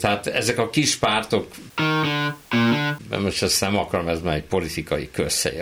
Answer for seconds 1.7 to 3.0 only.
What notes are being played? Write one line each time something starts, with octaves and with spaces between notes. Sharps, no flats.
D#3
D3
A#2
D3